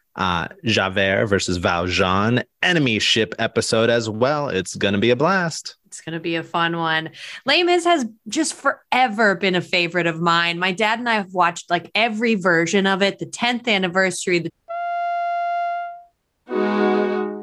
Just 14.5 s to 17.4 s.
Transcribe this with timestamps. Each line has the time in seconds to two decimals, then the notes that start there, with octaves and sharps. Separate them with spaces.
14.70 F5
16.50 G#3 B3 D#4 F#4